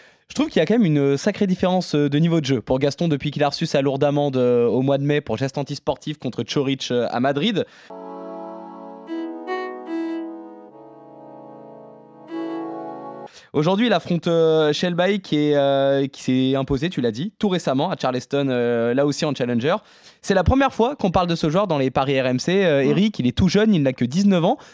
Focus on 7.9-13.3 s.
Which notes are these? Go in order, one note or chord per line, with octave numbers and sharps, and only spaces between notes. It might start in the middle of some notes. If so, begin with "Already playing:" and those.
Already playing: F#3 A3 C#4 E4
G#3 B3 D#4 E4
F#4
E4
C#3 E3 A3 D#4
C#3 E3 A3 C#4 E4 F#4